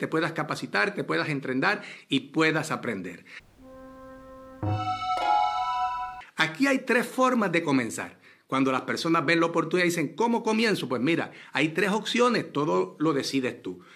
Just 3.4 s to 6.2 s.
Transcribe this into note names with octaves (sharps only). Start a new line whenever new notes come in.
C4
G#2 F#5 E6
F5 G#5 B5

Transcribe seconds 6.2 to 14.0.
Aquí hay tres formas de comenzar. Cuando las personas ven la oportunidad y dicen, ¿cómo comienzo? Pues mira, hay tres opciones, todo lo decides tú.